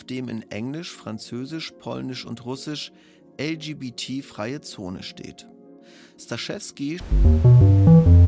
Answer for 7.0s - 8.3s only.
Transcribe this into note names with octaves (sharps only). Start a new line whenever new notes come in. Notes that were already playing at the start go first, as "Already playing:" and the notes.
G1
D#2
B2
G2
E3
F2